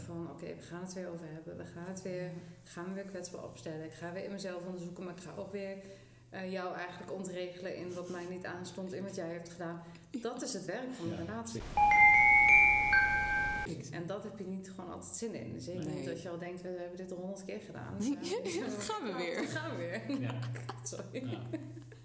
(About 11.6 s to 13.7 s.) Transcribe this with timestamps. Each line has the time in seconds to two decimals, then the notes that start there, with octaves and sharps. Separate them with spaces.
11.77 G#5
11.91 C7
12.14 C#7
12.49 D7
12.93 G6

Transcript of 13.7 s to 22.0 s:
precies. En dat heb je niet gewoon altijd zin in. Zeker Nee. niet als je al denkt, we hebben dit al honderd keer gedaan. Dus, gaan we weer. Gaan we weer. Ja. Sorry. ja.